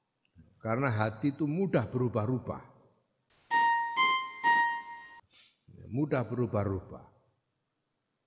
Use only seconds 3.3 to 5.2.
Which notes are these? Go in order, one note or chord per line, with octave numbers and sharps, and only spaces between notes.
A#5
C6
A#5